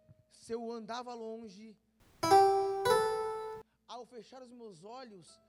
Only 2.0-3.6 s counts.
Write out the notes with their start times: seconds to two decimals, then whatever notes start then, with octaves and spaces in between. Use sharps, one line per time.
2.23 E4
2.31 G4
2.85 B4
2.90 A4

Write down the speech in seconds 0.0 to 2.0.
se eu andava longe,